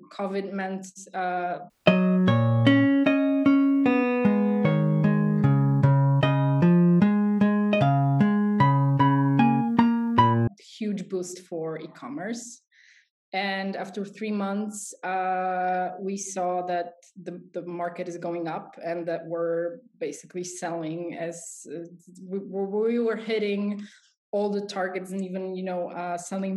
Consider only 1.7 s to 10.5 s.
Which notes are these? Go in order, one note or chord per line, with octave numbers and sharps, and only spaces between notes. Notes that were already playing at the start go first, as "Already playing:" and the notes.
F#3 D#5
A#2 C#5
C#4
C#4 D#5
C#4
B3
G#3
D#3 C#5
G#3
C#3
C#3
C#3 D#5
F3
G#3
G#3
D#5
C#3 F5
G#3
C#3 B5
C#3 B5
A#3 G#5
A#3 A#5
A#2 B5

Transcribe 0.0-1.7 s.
COVID meant a